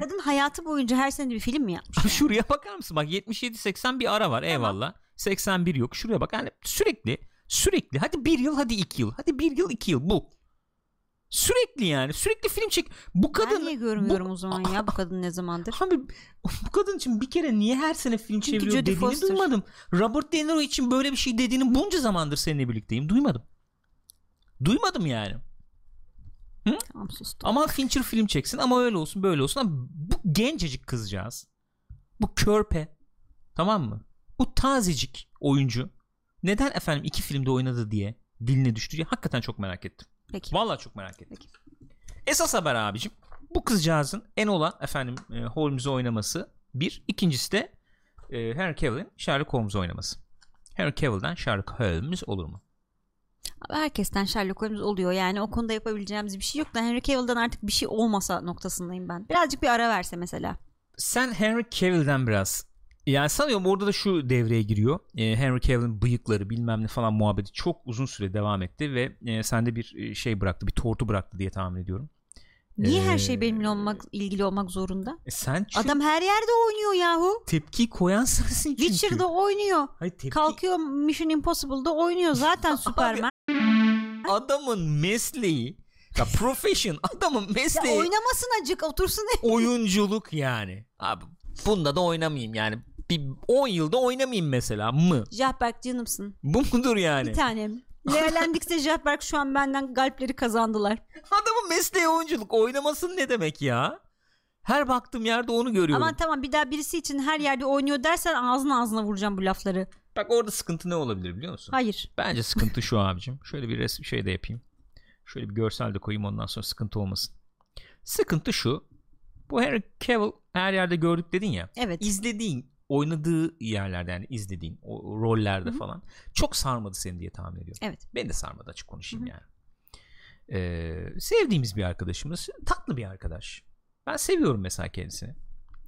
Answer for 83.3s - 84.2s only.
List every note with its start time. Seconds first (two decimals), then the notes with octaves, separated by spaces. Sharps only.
83.48 D4
83.54 C#4
83.60 A3